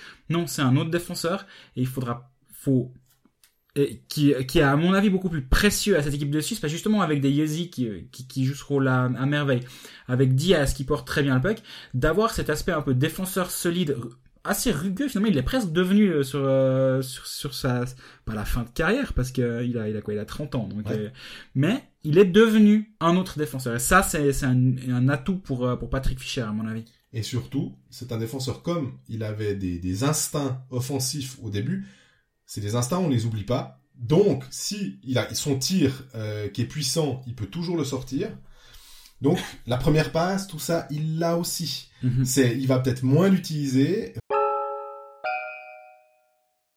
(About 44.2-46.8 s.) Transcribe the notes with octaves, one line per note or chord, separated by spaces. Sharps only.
G#4 C#5 G#5 A5 D#6 E6
D#5 F#5 F6 D7 D#7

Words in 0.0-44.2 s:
Non, c'est un autre défenseur et il faudra, faut, et qui, qui est à mon avis beaucoup plus précieux à cette équipe de Suisse, parce justement avec des Yossi qui, qui, qui jouent ce rôle à, à merveille, avec Diaz qui porte très bien le puck, d'avoir cet aspect un peu défenseur solide, assez rugueux finalement, il est presque devenu euh, sur, euh, sur, sur sa, pas la fin de carrière, parce que euh, il a, il a quoi, il a 30 ans, donc, Ouais. euh, mais il est devenu un autre défenseur, et ça c'est, un, un atout pour, euh, pour Patrick Fischer à mon avis. Et surtout, c'est un défenseur comme il avait des, des instincts offensifs au début. C'est des instincts, on les oublie pas. Donc, si il a son tir euh, qui est puissant, il peut toujours le sortir. Donc, la première passe, tout ça, il l'a aussi. Mhm. C'est, il va peut-être moins l'utiliser.